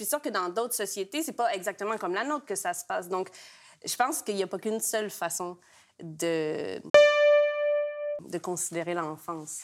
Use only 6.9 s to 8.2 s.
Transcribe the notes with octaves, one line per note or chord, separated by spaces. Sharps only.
D5